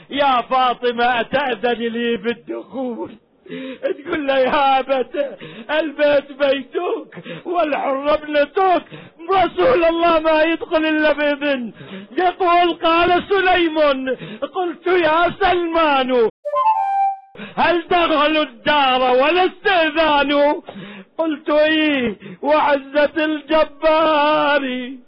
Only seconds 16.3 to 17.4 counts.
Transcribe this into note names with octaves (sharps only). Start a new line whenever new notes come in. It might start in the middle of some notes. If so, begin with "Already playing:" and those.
D5
C6
A5
G5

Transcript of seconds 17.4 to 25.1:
هل دخلوا الدار ولا استئذان قلت إيه وعزة الجبار.